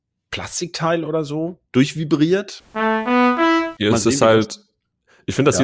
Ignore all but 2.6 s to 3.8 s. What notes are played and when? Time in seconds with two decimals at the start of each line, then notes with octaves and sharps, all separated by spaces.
2.76 A3
3.06 B3
3.38 E4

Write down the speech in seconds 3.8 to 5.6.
Ja, es ist halt, ich finde, das ja.